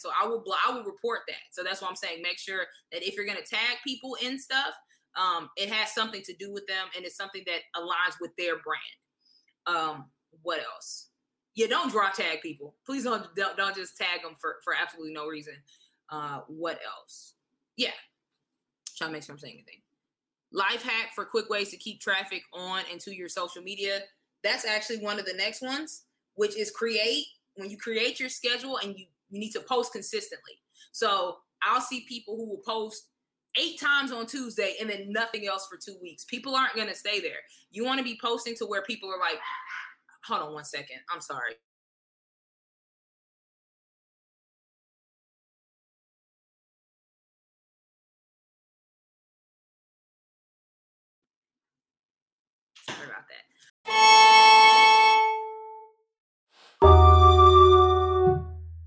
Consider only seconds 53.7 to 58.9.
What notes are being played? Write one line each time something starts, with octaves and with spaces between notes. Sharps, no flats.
A4 C#6
E2 F#4 G4 D#5 A#5 D6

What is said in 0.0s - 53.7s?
So I will I will report that. So that's why I'm saying make sure that if you're going to tag people in stuff, um, it has something to do with them and it's something that aligns with their brand. Um, what else? Yeah, don't draw tag people. Please don't don't, don't just tag them for for absolutely no reason. Uh, what else? Yeah, trying to make sure I'm saying anything. Life hack for quick ways to keep traffic on into your social media. That's actually one of the next ones, which is create when you create your schedule and you, you need to post consistently. So I'll see people who will post eight times on Tuesday and then nothing else for two weeks. People aren't going to stay there. You want to be posting to where people are like, hold on one second. I'm sorry. Sorry about that.